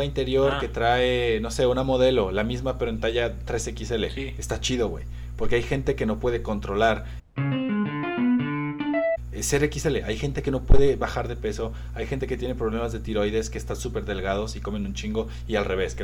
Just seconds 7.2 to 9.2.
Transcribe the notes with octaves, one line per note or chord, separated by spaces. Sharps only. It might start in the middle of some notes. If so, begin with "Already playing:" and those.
C#3
C4
G#3
D3
F4
B3
D3
D4
E5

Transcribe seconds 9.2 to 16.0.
eh, ser XL, hay gente que no puede bajar de peso, hay gente que tiene problemas de tiroides, que están súper delgados y comen un chingo, y al revés, que